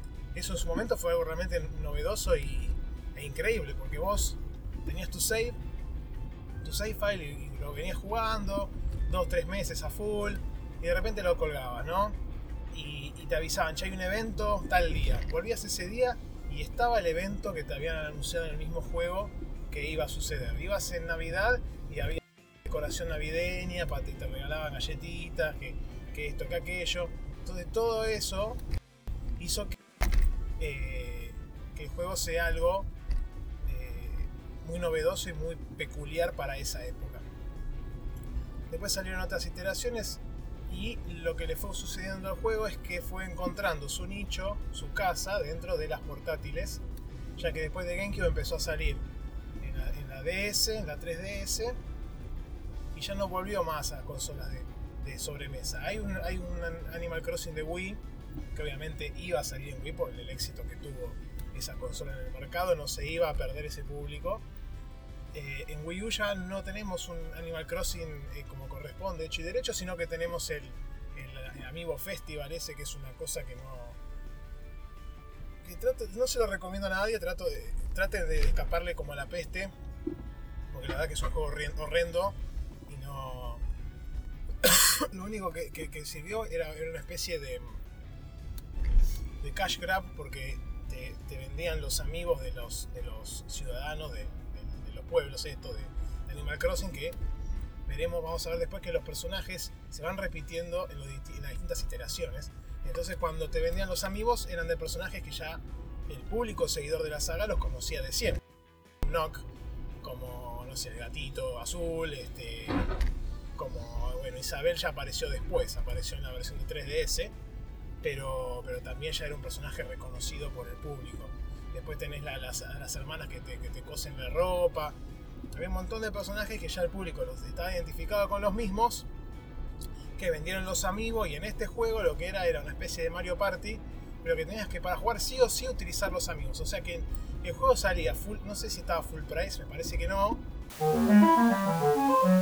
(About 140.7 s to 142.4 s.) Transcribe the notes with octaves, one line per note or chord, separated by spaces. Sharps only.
D#3
D#2
G#3
E4
A#3
G3
E3
D3
C#4
C5
F#3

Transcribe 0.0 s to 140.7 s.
eso en su momento fue algo realmente novedoso y, e increíble, porque vos tenías tu save, tu save file y, lo venías jugando, dos, tres meses a full, y de repente lo colgabas, ¿no? Y, y te avisaban, ya hay un evento tal día. Volvías ese día y estaba el evento que te habían anunciado en el mismo juego que iba a suceder. Ibas en Navidad y había decoración navideña, para te, te regalaban galletitas, que, que esto, que aquello. Entonces todo eso hizo que, eh, que el juego sea algo eh, muy novedoso y muy peculiar para esa época. Después salieron otras iteraciones y lo que le fue sucediendo al juego es que fue encontrando su nicho, su casa dentro de las portátiles, ya que después de GameCube empezó a salir en la, en la DS, en la 3DS, y ya no volvió más a consolas de, de sobremesa. Hay un, hay un Animal Crossing de Wii, que obviamente iba a salir en Wii por el éxito que tuvo esa consola en el mercado, no se iba a perder ese público. Eh, en Wii U ya no tenemos un Animal Crossing eh, como corresponde, hecho y derecho, sino que tenemos el, el, el Festival ese, que es una cosa que no... Que trato- no se lo recomiendo a nadie, trato de, traten de escaparle como a la peste, porque la verdad que es un juego horren- horrendo. Lo único que, sirvió era, era una especie de, de cash grab, porque te, vendían los amigos de los, de los ciudadanos de, los pueblos estos de, Animal Crossing que veremos, vamos a ver después que los personajes se van repitiendo en, las distintas iteraciones. Entonces cuando te vendían los amigos eran de personajes que ya el público seguidor de la saga los conocía de siempre. Nock, como, no sé, el gatito azul, este, como, bueno, Isabel ya apareció después, apareció en la versión de 3DS, pero, pero también ya era un personaje reconocido por el público. Después tenés las, las, hermanas que te, que te cosen la ropa. Había un montón de personajes que ya el público los estaba identificado con los mismos, que vendieron los amigos y en este juego lo que era era una especie de Mario Party pero que tenías que para jugar sí o sí utilizar los amigos. O sea que el juego salía full, no sé si estaba full price, me parece que no,